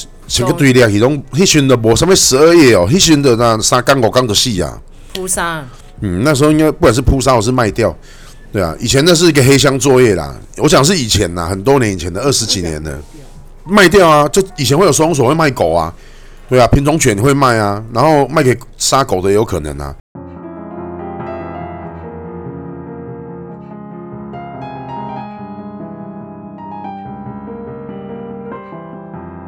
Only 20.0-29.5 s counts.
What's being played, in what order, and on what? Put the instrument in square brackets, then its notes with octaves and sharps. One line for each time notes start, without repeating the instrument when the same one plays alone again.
[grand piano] F2 C#4
F2
E4
G#3
F4
F2
G#3 G4
F2
E5
E3
F5
F2
E2
A#3
F3
C#3
F3
A#3
C#3
F3
G#3
G#3
F3
C#2
C#2 F5
C3
G#5
C3
A#5
G#3
G5
G#3 G#5
G2
G#3
E3
G2
G2
G2
G2 A#5
G#5
G3 G5
C#2
C#2
A#3
C#2
G3
A#3
G3
A#4
G3 C5
E3
G3
F2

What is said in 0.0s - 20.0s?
全个队列系统，迄时都无什么十二页哦，迄时的那三缸五缸就死啊。扑杀。嗯，那时候应该不管是扑杀，或是卖掉，对啊，以前那是一个黑箱作业啦。我想是以前呐，很多年以前的二十几年的卖掉啊，就以前会有收容所会卖狗啊，对啊，品种犬会卖啊，然后卖给杀狗的也有可能啊。